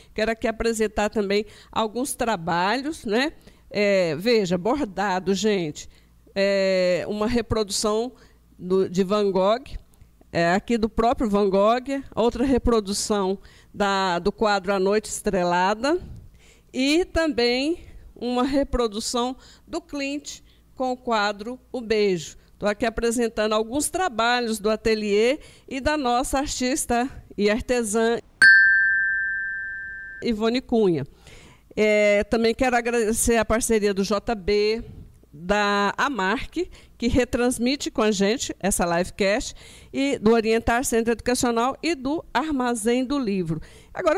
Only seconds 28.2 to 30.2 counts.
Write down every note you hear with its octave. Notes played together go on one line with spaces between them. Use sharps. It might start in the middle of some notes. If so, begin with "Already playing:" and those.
G6 A6